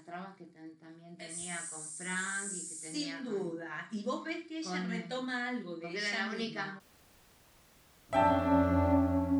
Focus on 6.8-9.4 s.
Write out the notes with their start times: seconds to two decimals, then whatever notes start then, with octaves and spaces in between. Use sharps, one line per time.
8.13 F2 C#4 D4 E5 G5 A5